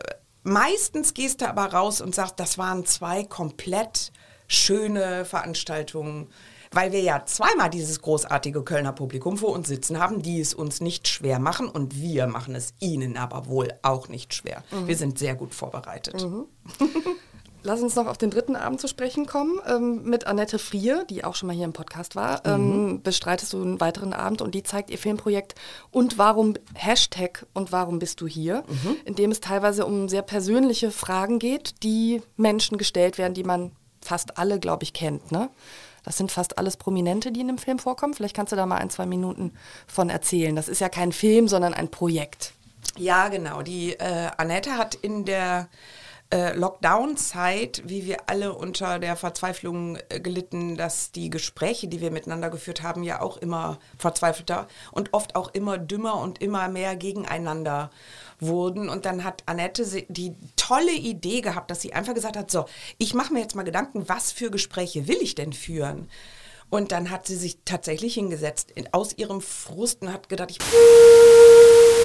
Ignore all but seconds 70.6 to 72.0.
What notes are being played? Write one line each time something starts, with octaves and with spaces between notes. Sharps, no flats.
A#4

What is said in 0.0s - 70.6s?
Meistens gehst du aber raus und sagst, das waren zwei komplett schöne Veranstaltungen, weil wir ja zweimal dieses großartige Kölner Publikum vor uns sitzen haben, die es uns nicht schwer machen und wir machen es ihnen aber wohl auch nicht schwer. Mhm. Wir sind sehr gut vorbereitet. Mhm. Lass uns noch auf den dritten Abend zu sprechen kommen. Ähm, mit Annette Frier, die auch schon mal hier im Podcast war, ähm, mhm. bestreitest du einen weiteren Abend und die zeigt ihr Filmprojekt und warum Hashtag und warum bist du hier, mhm. in dem es teilweise um sehr persönliche Fragen geht, die Menschen gestellt werden, die man fast alle, glaube ich, kennt. Ne? Das sind fast alles Prominente, die in dem Film vorkommen. Vielleicht kannst du da mal ein, zwei Minuten von erzählen. Das ist ja kein Film, sondern ein Projekt. Ja, genau. Die äh, Annette hat in der äh, Lockdown-Zeit, wie wir alle unter der Verzweiflung äh, gelitten, dass die Gespräche, die wir miteinander geführt haben, ja auch immer verzweifelter und oft auch immer dümmer und immer mehr gegeneinander wurden. Und dann hat Annette die tolle Idee gehabt, dass sie einfach gesagt hat, so, ich mache mir jetzt mal Gedanken, was für Gespräche will ich denn führen? Und dann hat sie sich tatsächlich hingesetzt in, aus ihrem Frust und hat gedacht, ich